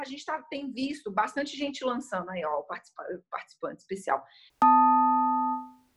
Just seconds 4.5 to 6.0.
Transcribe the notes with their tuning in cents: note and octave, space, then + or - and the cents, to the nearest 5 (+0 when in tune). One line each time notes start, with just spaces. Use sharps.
B3 +45 A5 +0 D#6 +0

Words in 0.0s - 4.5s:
a gente tá, tem visto bastante gente lançando aí, ó, o participante, participante especial.